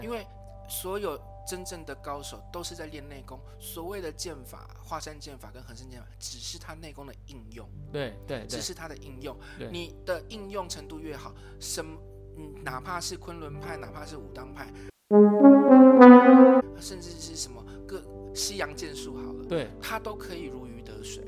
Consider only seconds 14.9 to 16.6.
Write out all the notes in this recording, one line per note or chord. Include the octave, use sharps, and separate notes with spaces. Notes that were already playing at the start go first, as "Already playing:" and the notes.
G#3
C#4
C4
B3
C4